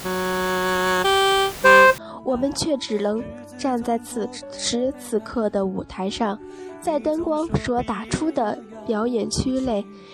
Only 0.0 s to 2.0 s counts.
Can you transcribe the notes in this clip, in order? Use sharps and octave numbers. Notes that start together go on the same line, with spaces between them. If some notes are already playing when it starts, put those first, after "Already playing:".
F#3
G4
G3 C5